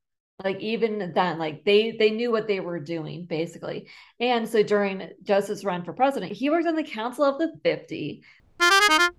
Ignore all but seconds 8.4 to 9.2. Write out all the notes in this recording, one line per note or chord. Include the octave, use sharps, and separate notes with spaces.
F4
G4
G#4
D#4
F4